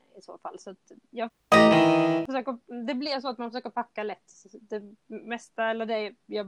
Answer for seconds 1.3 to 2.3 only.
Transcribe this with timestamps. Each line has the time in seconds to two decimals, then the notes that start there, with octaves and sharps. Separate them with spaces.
1.52 A1 G4 D#5 A#5
1.71 D#3 E3